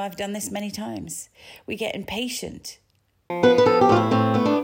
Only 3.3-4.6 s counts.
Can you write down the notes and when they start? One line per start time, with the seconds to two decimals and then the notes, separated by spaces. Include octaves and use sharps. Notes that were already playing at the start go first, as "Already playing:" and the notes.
Already playing: F3
3.43 B3 B4
3.58 B4
3.66 F3 A4
3.81 G4
3.89 A2 F4
3.96 E4
4.11 A2 C4
4.34 A3 B3
4.46 D4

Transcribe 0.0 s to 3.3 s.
I've done this many times. We get impatient.